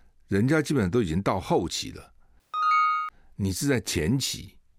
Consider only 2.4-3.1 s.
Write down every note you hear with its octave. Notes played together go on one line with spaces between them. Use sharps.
D#6
F6
C#7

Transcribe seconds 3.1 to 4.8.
你是在前期，